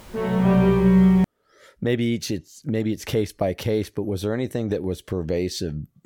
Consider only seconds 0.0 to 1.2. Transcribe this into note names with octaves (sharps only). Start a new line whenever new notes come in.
C2 B2 F#3 A3
G3
F#3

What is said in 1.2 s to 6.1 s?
maybe each it's maybe it's case by case, but was there anything that was pervasive?